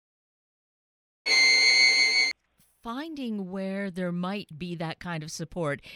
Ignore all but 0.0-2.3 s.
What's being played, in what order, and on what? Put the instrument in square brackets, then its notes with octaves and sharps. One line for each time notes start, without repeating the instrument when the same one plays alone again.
[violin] C7 C#7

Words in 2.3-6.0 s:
finding where there might be that kind of support.